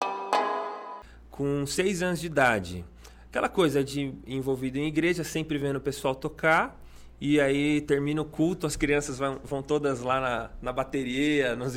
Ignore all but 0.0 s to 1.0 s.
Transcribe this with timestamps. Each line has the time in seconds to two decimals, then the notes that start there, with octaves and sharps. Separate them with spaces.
0.02 G3
0.33 G#3 E4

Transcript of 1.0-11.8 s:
com seis anos de idade. Aquela coisa de envolvido em igreja, sempre vendo o pessoal tocar. E aí termina o culto, as crianças vão, vão todas lá na, na bateria, nos